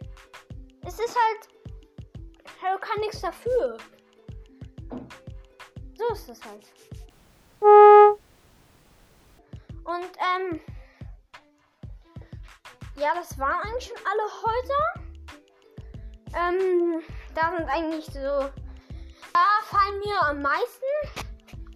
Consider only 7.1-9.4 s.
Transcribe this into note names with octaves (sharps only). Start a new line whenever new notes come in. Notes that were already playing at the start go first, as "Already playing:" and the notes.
G#4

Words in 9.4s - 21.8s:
Und, ähm. Ja, das waren eigentlich schon alle Häuser. Ähm, da sind eigentlich so. Da fallen mir am meisten.